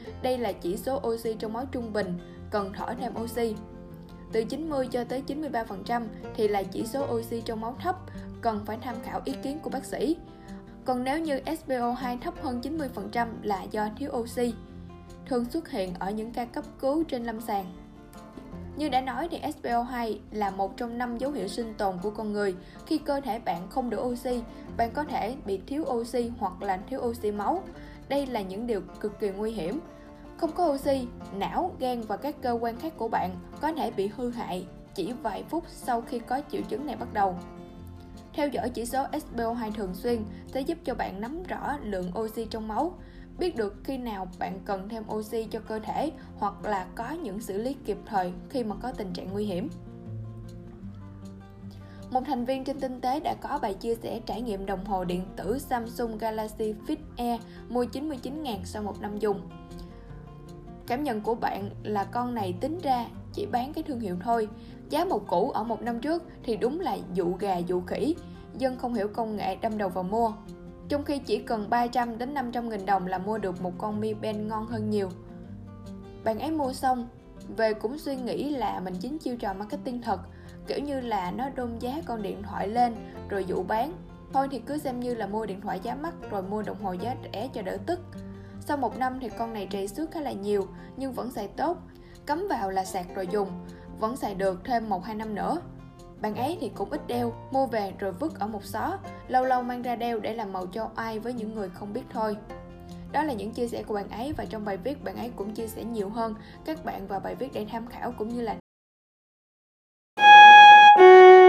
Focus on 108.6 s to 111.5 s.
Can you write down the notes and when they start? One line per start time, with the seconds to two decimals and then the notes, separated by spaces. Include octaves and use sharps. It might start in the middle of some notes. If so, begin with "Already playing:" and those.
110.21 G#5
110.99 F#4